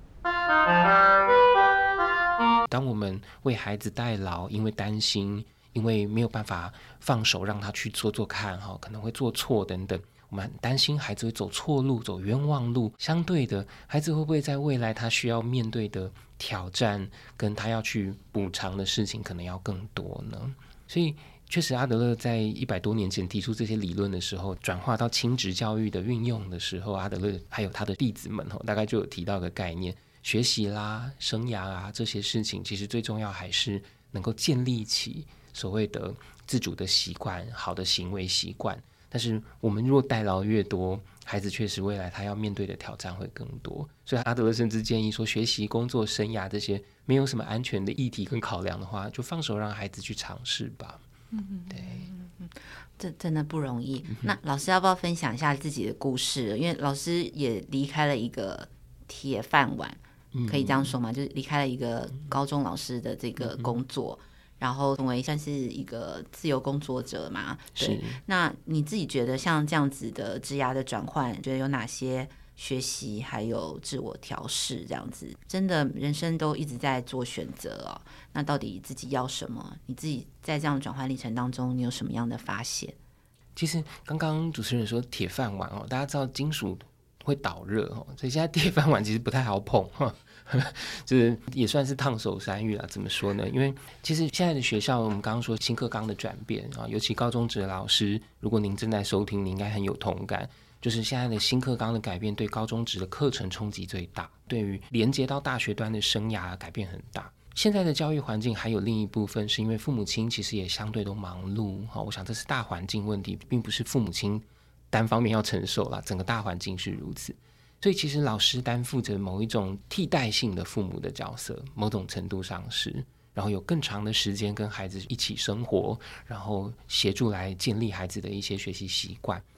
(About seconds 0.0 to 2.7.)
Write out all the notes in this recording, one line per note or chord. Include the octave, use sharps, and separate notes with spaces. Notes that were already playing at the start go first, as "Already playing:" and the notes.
F4
D#4
F3
G3
B4
G4
F4
A#3